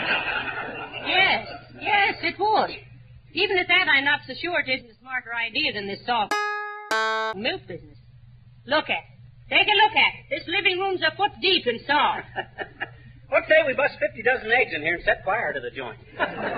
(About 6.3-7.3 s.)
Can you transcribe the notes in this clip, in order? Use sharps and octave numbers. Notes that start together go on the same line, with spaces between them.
G#4
A3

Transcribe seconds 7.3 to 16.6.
and milk business. Look at it. Take a look at it. This living room's a foot deep in salt. What say we bust 50 dozen eggs in here and set fire to the joint?